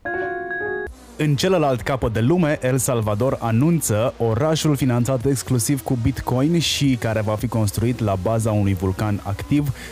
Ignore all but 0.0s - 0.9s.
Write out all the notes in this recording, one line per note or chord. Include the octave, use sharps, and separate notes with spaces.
F4 G#6
F#4
F4
G#6
G#4
F#4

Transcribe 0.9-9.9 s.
În celălalt capăt de lume, El Salvador anunță orașul finanțat exclusiv cu Bitcoin și care va fi construit la baza unui vulcan activ